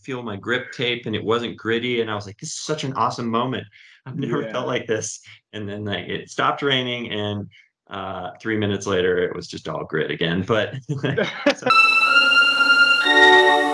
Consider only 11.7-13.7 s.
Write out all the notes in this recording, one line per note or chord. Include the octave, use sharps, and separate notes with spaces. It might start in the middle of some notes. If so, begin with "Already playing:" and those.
Already playing: E6
F6
F6
D4 F#4 A4 A#6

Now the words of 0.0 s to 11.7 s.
feel my grip tape, and it wasn't gritty. And I was like, "This is such an awesome moment. I've never Yeah. felt like this." And then like it stopped raining, and uh, three minutes later, it was just all grit again. But So